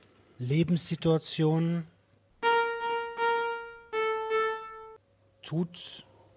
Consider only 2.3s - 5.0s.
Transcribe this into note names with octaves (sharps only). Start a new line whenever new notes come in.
A#4
A#4
A#4
A4
A4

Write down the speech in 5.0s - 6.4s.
tut